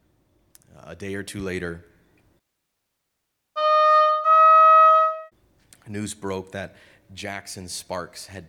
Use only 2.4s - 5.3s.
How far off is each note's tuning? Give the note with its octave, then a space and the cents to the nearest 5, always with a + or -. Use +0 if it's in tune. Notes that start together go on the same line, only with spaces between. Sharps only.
D#5 -20
D#5 +40